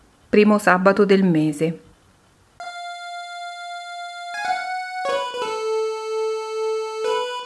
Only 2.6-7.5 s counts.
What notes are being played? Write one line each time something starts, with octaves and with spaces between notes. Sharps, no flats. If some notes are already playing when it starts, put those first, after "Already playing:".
Already playing: F5
G#5
F#5
C#5
B4
B4
A4
B4